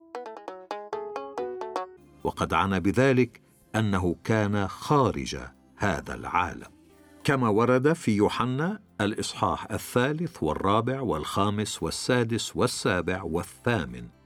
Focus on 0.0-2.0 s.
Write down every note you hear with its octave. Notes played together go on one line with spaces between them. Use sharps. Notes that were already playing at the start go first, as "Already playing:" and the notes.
Already playing: E4
B3
A3
G#3
F#3
G#3
A3 G#4
C#4
B3 F#4
A3
F#3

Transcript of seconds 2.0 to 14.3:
وقد عنى بذلك أنه كان خارج هذا العالم. كما ورد في يوحنا الإصحاح الثالث والرابع والخامس والسادس والسابع والثامن